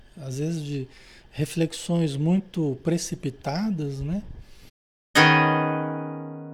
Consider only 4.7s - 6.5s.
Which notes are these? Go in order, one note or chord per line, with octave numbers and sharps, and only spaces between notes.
D#3 B3 C#4 D#4 G#4 D#5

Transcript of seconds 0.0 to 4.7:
às vezes de reflexões muito precipitadas, né?